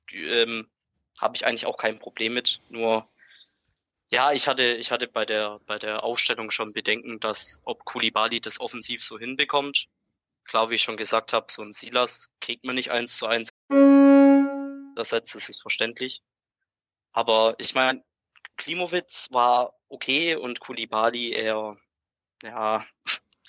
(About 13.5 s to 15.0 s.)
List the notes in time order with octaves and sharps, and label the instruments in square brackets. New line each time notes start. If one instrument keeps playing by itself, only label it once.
[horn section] C#4